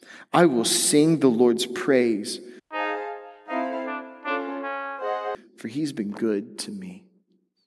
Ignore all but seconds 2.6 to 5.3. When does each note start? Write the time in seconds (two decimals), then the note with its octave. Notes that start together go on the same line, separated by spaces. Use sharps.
2.72 D#4 G#4 C5 F5 A5
3.48 C4 D#4 E4 A4 C5 F5
3.87 D4
4.25 C#4 D4 F4 A4
4.63 C#4
5.01 G#4 C5 D#5 F#5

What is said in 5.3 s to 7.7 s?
for he's been good to me.